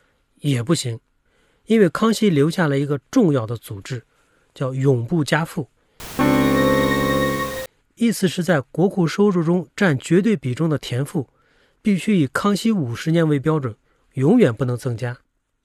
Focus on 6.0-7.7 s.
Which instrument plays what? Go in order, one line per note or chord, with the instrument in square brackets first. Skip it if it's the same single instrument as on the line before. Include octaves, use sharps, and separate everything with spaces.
[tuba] C#2 [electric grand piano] C4 D4 [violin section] C5 A#6 [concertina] C#6